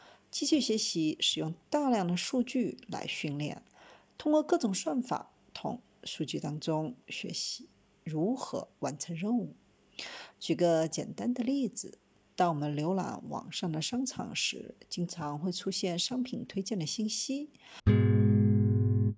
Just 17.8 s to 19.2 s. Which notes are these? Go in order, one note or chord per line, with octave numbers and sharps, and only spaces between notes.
G#2 B2 G#3